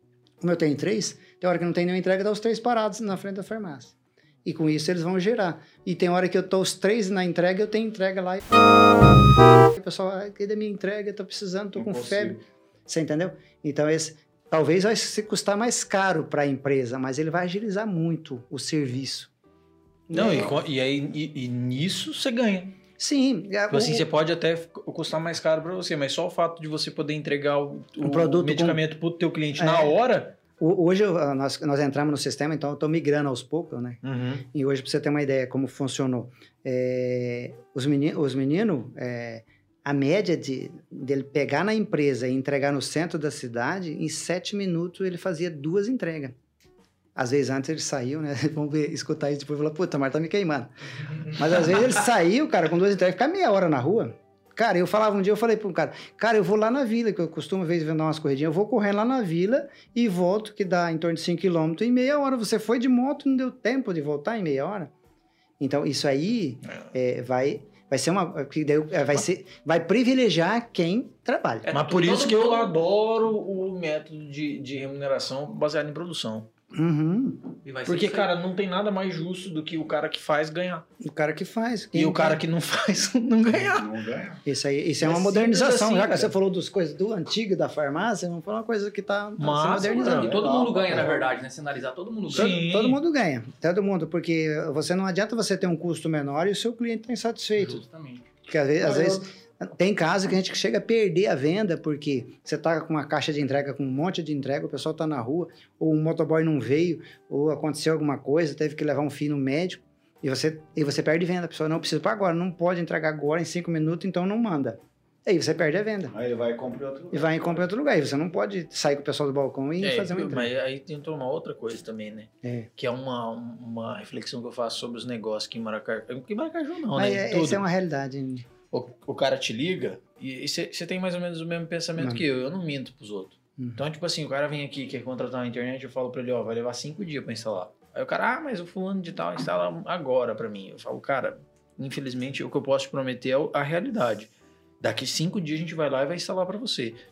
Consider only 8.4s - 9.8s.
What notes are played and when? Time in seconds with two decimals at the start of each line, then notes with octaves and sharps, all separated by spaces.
8.52 G#2 A#3 D#6
9.01 C2 A#2 C#3 D#6
9.38 B2 E4 G4 A#4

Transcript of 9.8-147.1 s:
o pessoal, ah, cadê minha entrega? Eu tô precisando, tô Não com consigo. febre. Você entendeu? Então esse talvez vai se custar mais caro para a empresa, mas ele vai agilizar muito o serviço. Não, É. e, e aí e, e nisso você ganha. Sim, é, Tipo assim, o- você pode até custar mais caro pra você, mas só o fato de você poder entregar o, Um o produto medicamento pro teu cliente É. na hora. Hoje eu- nós, nós entramos no sistema, então eu estou migrando aos poucos, né? E hoje, para você ter uma ideia como funcionou, é, os meninos, os meninos é, a média de dele pegar na empresa e entregar no centro da cidade, em sete minutos ele fazia duas entregas. Às vezes antes ele saiu, né? Vamos ver, escutar isso depois e falar, puta, mas tá me queimando. Mas às vezes ele saiu, cara, com duas entregas, ficar meia hora na rua. Cara, eu falava um dia, eu falei para um cara, cara, eu vou lá na vila, que eu costumo às vezes dar umas corridinhas, eu vou correndo lá na vila e volto, que dá em torno de 5 km em meia hora. Você foi de moto, não deu tempo de voltar em meia hora. Então, isso aí é, vai, vai ser uma. é, vai, ser, vai privilegiar quem trabalha. É, Mas por isso que eu adoro o método de, de remuneração baseado em produção. Uhum. E Porque, cara, não tem nada mais justo do que o cara que faz ganhar. O cara que faz. E o cara que não faz não ganhar. Não ganha. Isso aí, isso é É uma modernização. assim, Já que você falou das coisas do antigo da farmácia, vamos falar uma coisa que está tá se Massa, modernizando. E todo Legal, mundo ganha, na legal. verdade, né? Se analisar, todo mundo ganha. Sim. todo mundo ganha, todo mundo, porque você não adianta você ter um custo menor e o seu cliente está insatisfeito. Justamente. Porque às vezes, às vezes tem casos que a gente chega a perder a venda porque você tá com uma caixa de entrega com um monte de entrega, o pessoal tá na rua, ou um motoboy não veio, ou aconteceu alguma coisa, teve que levar um fio no médico, e você, e você perde venda. A pessoa não precisa para agora, não pode entregar agora em cinco minutos, então não manda. Aí você perde a venda. Aí ele vai e compra em outro E lugar. vai e compra em outro lugar. E você não pode sair com o pessoal do balcão e É, fazer uma entrega. mas aí tem uma outra coisa também, né? É. Que é uma, uma reflexão que eu faço sobre os negócios aqui em Maracaju. Em Maracaju não, Mas né? é, essa é uma realidade. O, o cara te liga e você tem mais ou menos o mesmo pensamento Não. que eu. Eu não minto pros outros. Hum. Então, tipo assim, o cara vem aqui, quer contratar na internet, eu falo pra ele, ó, vai levar cinco dias pra instalar. Aí o cara, ah, mas o fulano de tal instala agora pra mim. Eu falo, cara, infelizmente o que eu posso te prometer é a realidade. Daqui cinco dias a gente vai lá e vai instalar pra você.